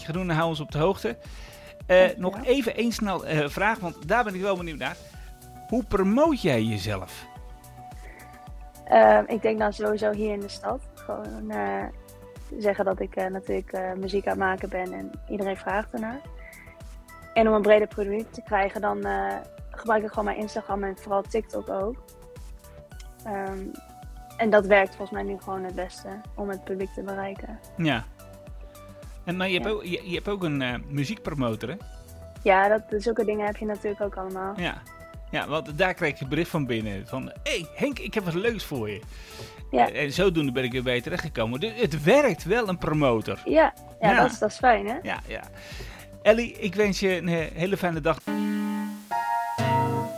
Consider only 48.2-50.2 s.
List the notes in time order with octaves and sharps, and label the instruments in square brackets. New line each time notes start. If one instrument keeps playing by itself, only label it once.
[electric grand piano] G#3 D4
F5 G#5 A#5
[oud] G#2 C3 A#3 [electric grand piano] E5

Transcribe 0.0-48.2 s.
je gaat doen en hou ons op de hoogte. Eh, nog even één snel eh, vraag, want daar ben ik wel benieuwd naar. Hoe promoot jij jezelf? Ehm, ik denk dan sowieso hier in de stad. Gewoon eh, zeggen dat ik natuurlijk muziek aan het maken ben en iedereen vraagt ernaar. En om een breder product te krijgen, dan gebruik ik gewoon mijn Instagram en vooral TikTok ook. Ehm, en dat werkt volgens mij nu gewoon het beste om het publiek te bereiken. Ja. En, maar je hebt Ja. ook, je, je hebt ook een eh, muziekpromotor, hè? Ja, dat, zulke dingen heb je natuurlijk ook allemaal. Ja. Ja, want daar krijg je bericht van binnen. Van, hé hey, Henk, ik heb wat leuks voor je. Ja. En zodoende ben ik weer bij je terechtgekomen. Dus het werkt wel, een promotor. Ja, ja, Ja. Dat, is, dat is fijn hè? Ja, ja. Ellie, ik wens je een eh, hele fijne dag